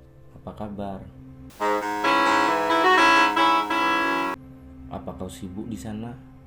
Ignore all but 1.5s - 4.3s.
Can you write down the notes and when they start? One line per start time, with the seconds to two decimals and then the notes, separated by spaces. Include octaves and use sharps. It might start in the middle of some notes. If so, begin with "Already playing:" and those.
1.60 G#2
1.81 G#2
2.03 E3 C#4 E4
2.26 G#2
2.48 E3
2.70 G#2 E4
2.84 F#4
2.92 G#2 C#4 E4
3.14 G#2
3.36 G#2 C#4 E4
3.58 G#2
3.69 C#4 E4
3.81 E3
4.03 F#2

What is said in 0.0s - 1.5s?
apa kabar?